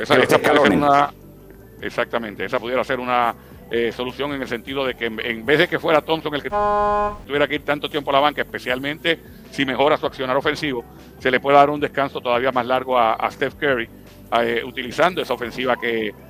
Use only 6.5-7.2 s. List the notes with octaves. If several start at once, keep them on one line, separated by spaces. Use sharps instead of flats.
G#3